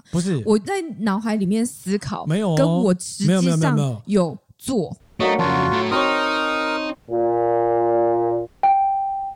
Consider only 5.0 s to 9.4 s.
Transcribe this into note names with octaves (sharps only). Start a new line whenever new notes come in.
F#3 A3 A#3 D4 D#4 D#5
F2 C#3 F4 F#4 A5
A2 A3
C4 D#4 A#4 C#5 D#6
A#2
G5